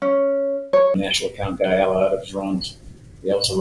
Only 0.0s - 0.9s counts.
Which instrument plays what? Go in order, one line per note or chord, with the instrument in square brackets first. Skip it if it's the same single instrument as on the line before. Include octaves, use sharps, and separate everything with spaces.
[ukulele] C#4
C#5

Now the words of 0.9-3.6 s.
national account guy Al Adams runs. He also